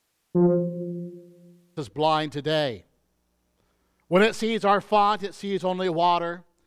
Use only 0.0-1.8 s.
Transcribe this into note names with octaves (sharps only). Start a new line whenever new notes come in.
F3